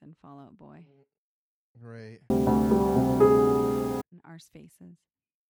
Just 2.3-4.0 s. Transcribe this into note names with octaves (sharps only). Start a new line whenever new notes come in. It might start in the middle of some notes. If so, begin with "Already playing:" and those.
Already playing: D2 C3 G3
D2
G3
C3
G#4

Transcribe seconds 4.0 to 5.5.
and Arse Faces.